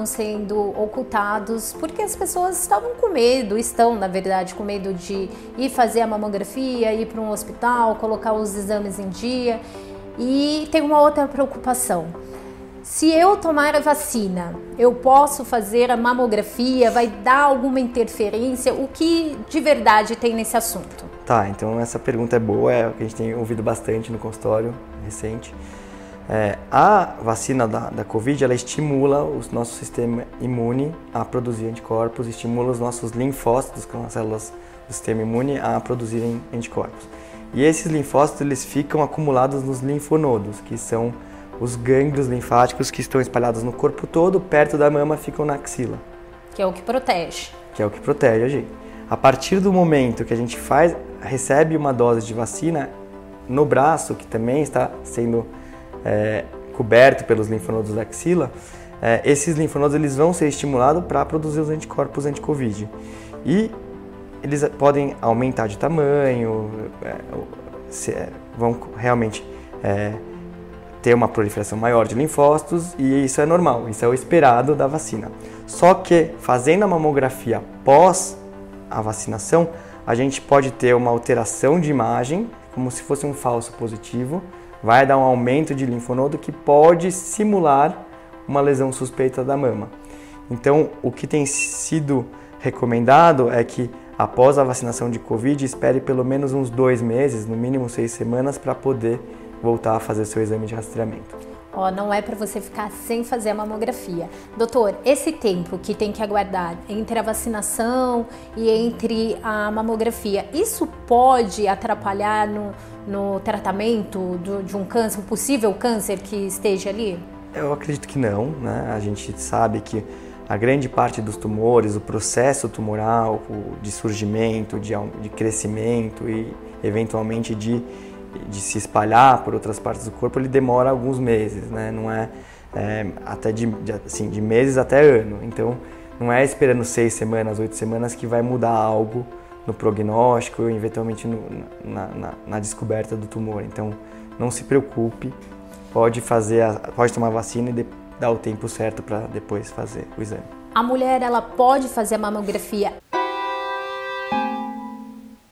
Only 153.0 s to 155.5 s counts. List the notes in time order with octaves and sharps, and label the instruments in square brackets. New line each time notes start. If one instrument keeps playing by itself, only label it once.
[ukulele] E4 F#4 F#5 [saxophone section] G4 C5 [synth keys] B5
[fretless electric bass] A3 A#3 C4 [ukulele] G#5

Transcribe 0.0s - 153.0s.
sendo ocultados porque as pessoas estavam com medo, estão na verdade com medo de ir fazer a mamografia, ir para um hospital, colocar os exames em dia. E tem uma outra preocupação se eu tomar a vacina, eu posso fazer a mamografia? Vai dar alguma interferência? O que de verdade tem nesse assunto? Tá, então essa pergunta é boa, é o que a gente tem ouvido bastante no consultório recente. É, a vacina da, da Covid ela estimula o nosso sistema imune a produzir anticorpos, estimula os nossos linfócitos, que são as células do sistema imune, a produzirem anticorpos. E esses linfócitos eles ficam acumulados nos linfonodos, que são os gânglios linfáticos que estão espalhados no corpo todo, perto da mama, ficam na axila. Que é o que protege. Que é o que protege a gente. A partir do momento que a gente faz, recebe uma dose de vacina no braço, que também está sendo é, coberto pelos linfonodos da axila, é, esses linfonodos eles vão ser estimulados para produzir os anticorpos anti-Covid. E eles podem aumentar de tamanho, é, se, é, vão realmente é, ter uma proliferação maior de linfócitos e isso é normal, isso é o esperado da vacina. Só que fazendo a mamografia pós a vacinação, a gente pode ter uma alteração de imagem, como se fosse um falso positivo, vai dar um aumento de linfonodo que pode simular uma lesão suspeita da mama. Então, o que tem sido recomendado é que após a vacinação de Covid, espere pelo menos uns dois meses, no mínimo seis semanas, para poder voltar a fazer seu exame de rastreamento. Ó, não é para você ficar sem fazer a mamografia. Doutor, esse tempo que tem que aguardar entre a vacinação e entre a mamografia, isso pode atrapalhar no, no tratamento do, de um câncer, um possível câncer que esteja ali? Eu acredito que não, né? A gente sabe que a grande parte dos tumores, o processo tumoral de surgimento, de, de crescimento e eventualmente de de se espalhar por outras partes do corpo, ele demora alguns meses, né? Não é, é até de, de, assim, de meses até ano. Então, não é esperando seis semanas, oito semanas que vai mudar algo no prognóstico, eventualmente no, na, na, na, descoberta do tumor. Então, não se preocupe, pode fazer, a, pode tomar vacina e de, dar o tempo certo para depois fazer o exame. A mulher ela pode fazer a mamografia